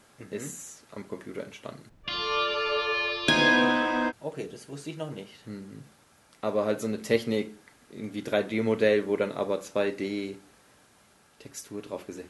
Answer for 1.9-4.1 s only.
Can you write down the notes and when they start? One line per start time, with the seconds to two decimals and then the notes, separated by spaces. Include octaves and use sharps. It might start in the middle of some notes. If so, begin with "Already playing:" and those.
2.09 F4 A4 D5
3.28 B3 D#4 E4 C5 G#5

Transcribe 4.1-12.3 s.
Okay, das wusste ich noch nicht. Mhm. Aber halt so eine Technik, irgendwie 3D-Modell, wo dann aber 2D-Textur drauf gesetzt.